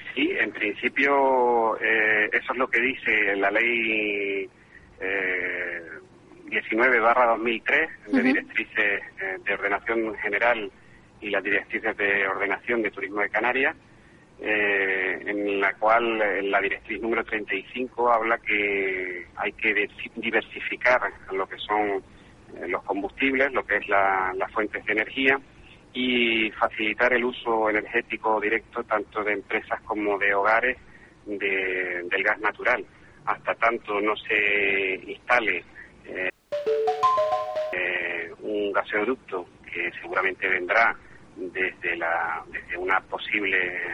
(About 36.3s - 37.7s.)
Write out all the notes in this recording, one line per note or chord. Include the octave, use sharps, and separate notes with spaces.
D5
A4
F#5
C6
D#5
F#5
D#5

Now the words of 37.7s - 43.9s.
un gasoducto que seguramente vendrá desde, la, desde una posible